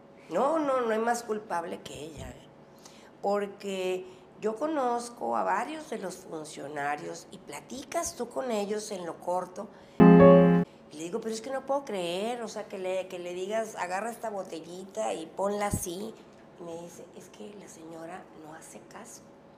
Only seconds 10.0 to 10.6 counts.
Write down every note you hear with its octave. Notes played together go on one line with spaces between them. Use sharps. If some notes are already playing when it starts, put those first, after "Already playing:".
Already playing: F3 G#3 C4
C#5